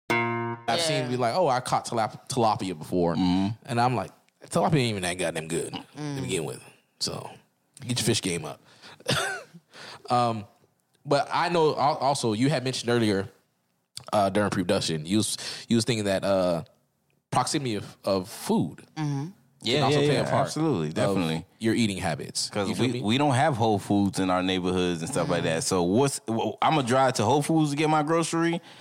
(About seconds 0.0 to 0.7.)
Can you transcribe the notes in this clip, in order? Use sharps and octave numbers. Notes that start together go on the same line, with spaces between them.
A#2